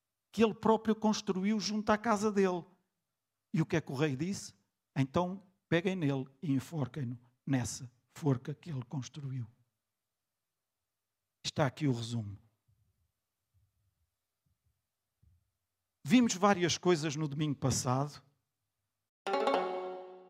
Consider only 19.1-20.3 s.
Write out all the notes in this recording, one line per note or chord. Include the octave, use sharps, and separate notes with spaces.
G3
C#4
A3
C#4
F#3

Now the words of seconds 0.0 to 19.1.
que ele próprio construiu junto à casa dele. E o que é que o rei disse? Então peguem nele e enforquem-no nessa forca que ele construiu. Está aqui o resumo. Vimos várias coisas no domingo passado.